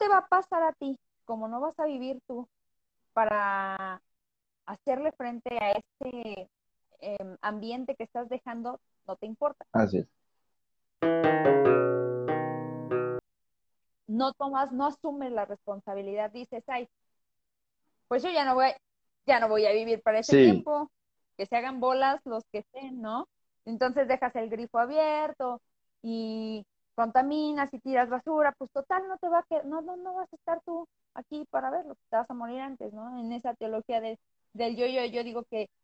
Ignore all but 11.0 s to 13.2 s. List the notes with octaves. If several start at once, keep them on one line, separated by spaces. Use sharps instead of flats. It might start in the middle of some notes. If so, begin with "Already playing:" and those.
E3
D#3
C#3
B2
D#3
B2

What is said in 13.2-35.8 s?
No tomas, no asumes la responsabilidad, dices, ay, pues yo ya no voy, ya no voy a vivir para ese Sí. tiempo, que se hagan bolas los que estén, ¿no? Entonces dejas el grifo abierto y contaminas y tiras basura, pues total no te va a que no, no, no vas a estar tú aquí para verlo, te vas a morir antes, ¿no? En esa teología de- del yo-yo, yo digo que